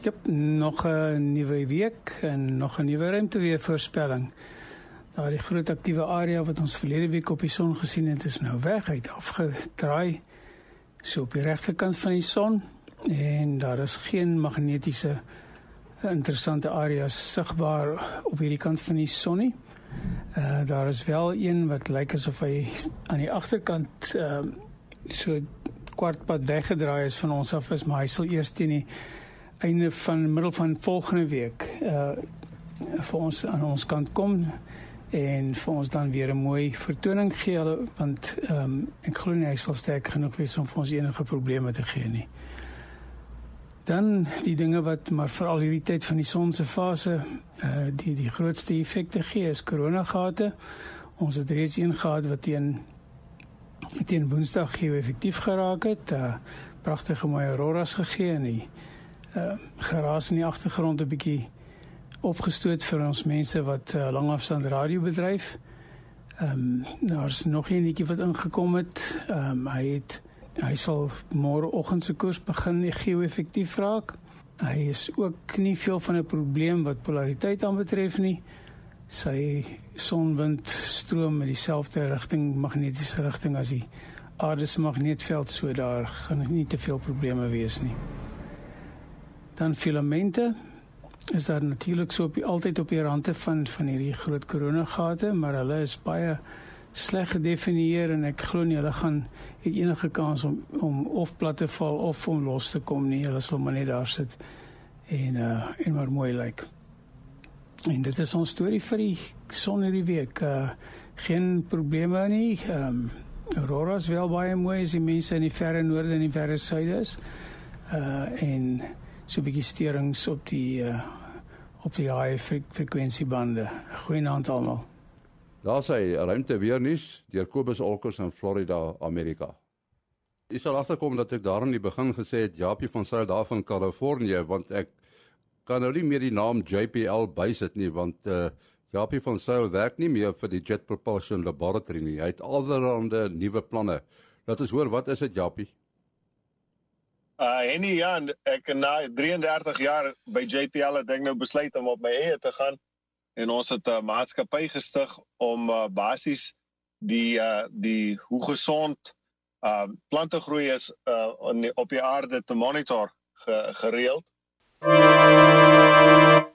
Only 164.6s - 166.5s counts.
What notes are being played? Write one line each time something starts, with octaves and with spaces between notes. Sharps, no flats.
D#3 E4 C5 D5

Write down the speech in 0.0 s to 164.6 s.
Ek het nog 'n nuwe week en nog 'n nuwe ruimte weer voorspelling. Daar die groot aktiewe area wat ons verlede week op die son gesien het, is nou weg, hy het afgedraai so op die regterkant van die son en daar is geen magnetiese interessante areas sigbaar op hierdie kant van die son nie. Uh daar is wel een wat lyk asof hy aan die agterkant ehm uh, so kwart pad weggedraai is van ons af is maar hy sal eers teen die einde van middel van volgende week uh vir ons aan ons kant kom en vir ons dan weer 'n mooi vertoning gee want ehm um, ek glo nie hy sal sterk genoeg wees om vir ons enige probleme te gee nie. Dan die dinge wat maar veral hierdie tyd van die son se fase uh die die grootste effekte gee is koronagate. Ons het reeds een gehad wat teen teen Woensdag gee effektief geraak het. Uh, pragtige mooi auroras gegee en die uh, geraas in die agtergrond 'n bietjie opgestoot vir ons mense wat uh, langafstand radio bedryf. Ehm um, daar's nog een netjie wat ingekom het. Ehm um, hy het hy sal môreoggend se koers begin geo-effektief raak. Hy is ook nie veel van 'n probleem wat polariteit aanbetref nie sy sonwind stroom in dieselfde rigting magnetiese rigting as die aarde se magnetveld so daar gaan nie te veel probleme wees nie. Dan filamente is daar natuurlik so op die, altyd op die rande van van hierdie groot koronagate, maar hulle is baie sleg gedefinieer en ek glo nie hulle gaan het enige kans om om of plat te val of om los te kom nie. Hulle sal maar net daar sit en uh en maar mooi lyk. Like. En dit is ons storie vir die son hierdie week. Uh geen probleme nie. Ehm um, Aurora is wel baie mooi as die mense in die verre noorde en die verre suide is. Uh en so 'n bietjie steurings op die uh op die high frekwensiebande. Goeienaand almal. Daar sê ruimte weer nuus deur Kobus Olkers in Florida, Amerika. Jy sal agterkom dat ek daar in die begin gesê het Japie van Sail daar van Kalifornië want ek kan nou nie meer die naam JPL bysit nie want uh Japie van Sail werk nie meer vir die Jet Propulsion Laboratory nie. Hy het allerlei nuwe planne. Laat ons hoor wat is dit Japie? Uh en ja, ek na 33 jaar by JPL het ek nou besluit om op my eie te gaan en ons het 'n maatskappy gestig om uh, basies die uh die hoe gesond uh plante groei is uh op die aarde te monitor ge, gereeld